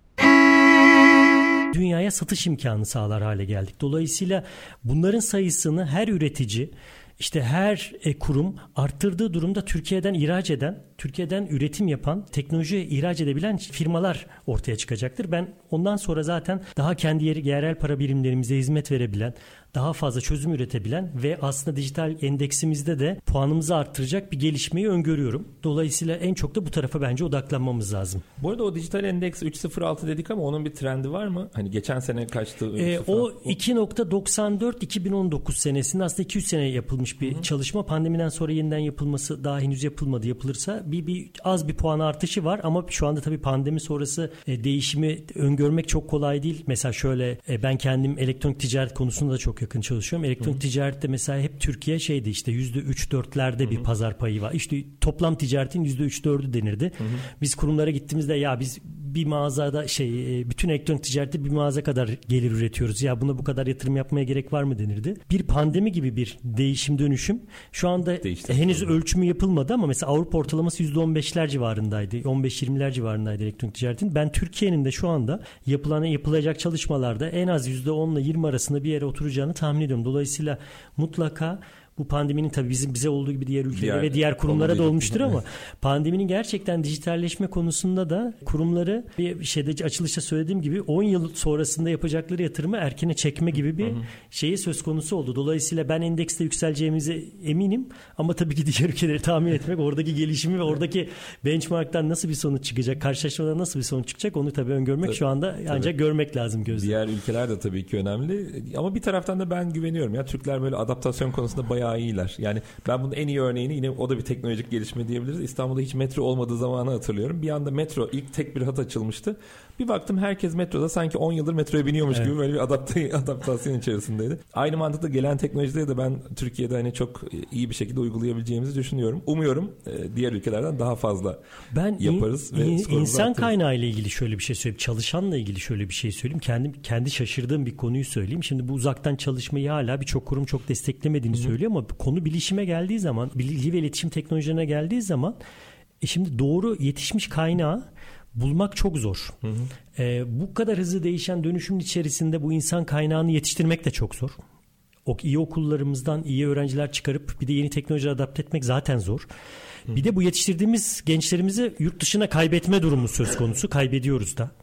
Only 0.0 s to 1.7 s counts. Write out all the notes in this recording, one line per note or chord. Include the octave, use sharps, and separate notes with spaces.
C#4 E4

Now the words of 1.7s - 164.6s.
dünyaya satış imkanı sağlar hale geldik. Dolayısıyla bunların sayısını her üretici işte her e, kurum arttırdığı durumda Türkiye'den ihraç eden, Türkiye'den üretim yapan, teknoloji ihraç edebilen firmalar ortaya çıkacaktır. Ben ondan sonra zaten daha kendi yeri yerel para birimlerimize hizmet verebilen, daha fazla çözüm üretebilen ve aslında dijital endeksimizde de puanımızı arttıracak bir gelişmeyi öngörüyorum. Dolayısıyla en çok da bu tarafa bence odaklanmamız lazım. Bu arada o dijital endeks 3.06 dedik ama onun bir trendi var mı? Hani geçen sene kaçtı? Ee, o 2.94 2019 senesinde aslında 200 sene yapılmış bir Hı-hı. çalışma. Pandemiden sonra yeniden yapılması daha henüz yapılmadı. Yapılırsa bir, bir az bir puan artışı var ama şu anda tabii pandemi sonrası e, değişimi öngörmek çok kolay değil. Mesela şöyle e, ben kendim elektronik ticaret konusunda da çok yakın çalışıyorum. Elektronik Hı-hı. ticarette mesela hep Türkiye şeydi işte %3-4'lerde bir pazar payı var. İşte toplam ticaretin %3-4'ü denirdi. Hı-hı. Biz kurumlara gittiğimizde ya biz bir mağazada şey e, bütün elektronik ticarette bir mağaza kadar gelir üretiyoruz. Ya buna bu kadar yatırım yapmaya gerek var mı denirdi. Bir pandemi gibi bir değişim dönüşüm şu anda Değişti. henüz ölçümü yapılmadı ama mesela Avrupa ortalaması %15'ler civarındaydı. 15-20'ler civarındaydı elektronik ticaretin. Ben Türkiye'nin de şu anda yapılan yapılacak çalışmalarda en az %10 ile 20 arasında bir yere oturacağını tahmin ediyorum. Dolayısıyla mutlaka bu pandeminin tabii bizim bize olduğu gibi diğer ülkelere diğer, ve diğer kurumlara da olmuştur ama pandeminin gerçekten dijitalleşme konusunda da kurumları bir şeyde açılışta söylediğim gibi 10 yıl sonrasında yapacakları yatırımı erkene çekme gibi bir şeyi söz konusu oldu. Dolayısıyla ben endekste yükseleceğimize eminim ama tabii ki diğer ülkeleri tahmin etmek oradaki gelişimi ve oradaki benchmarktan nasıl bir sonuç çıkacak, karşılaşmadan nasıl bir sonuç çıkacak onu tabii öngörmek tabii, şu anda ancak görmek lazım gözle. Diğer ülkeler de tabii ki önemli. Ama bir taraftan da ben güveniyorum ya. Türkler böyle adaptasyon konusunda bayağı bayağı iyiler. Yani ben bunun en iyi örneğini yine o da bir teknolojik gelişme diyebiliriz. İstanbul'da hiç metro olmadığı zamanı hatırlıyorum. Bir anda metro ilk tek bir hat açılmıştı. Bir baktım herkes metroda sanki 10 yıldır metroya biniyormuş evet. gibi böyle bir adapte, adaptasyon içerisindeydi. Aynı mantıkta gelen teknolojileri de ben Türkiye'de hani çok iyi bir şekilde uygulayabileceğimizi düşünüyorum. Umuyorum e, diğer ülkelerden daha fazla ben yaparız. In, ve in, insan kaynağı ile ilgili şöyle bir şey söyleyeyim. Çalışanla ilgili şöyle bir şey söyleyeyim. Kendim kendi şaşırdığım bir konuyu söyleyeyim. Şimdi bu uzaktan çalışmayı hala birçok kurum çok desteklemediğini Hı-hı. söylüyor ama konu bilişime geldiği zaman, bilgi ve iletişim teknolojilerine geldiği zaman e şimdi doğru yetişmiş kaynağı bulmak çok zor. Hı hı. E, bu kadar hızlı değişen dönüşümün içerisinde bu insan kaynağını yetiştirmek de çok zor. O iyi okullarımızdan iyi öğrenciler çıkarıp bir de yeni teknolojiye adapte etmek zaten zor. Hı. Bir de bu yetiştirdiğimiz gençlerimizi yurt dışına kaybetme durumu söz konusu. Kaybediyoruz da